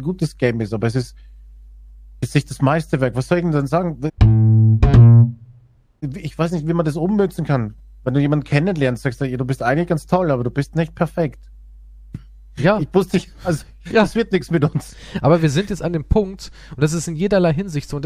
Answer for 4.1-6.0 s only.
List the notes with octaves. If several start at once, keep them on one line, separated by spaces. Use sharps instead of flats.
A2
C#3
A#2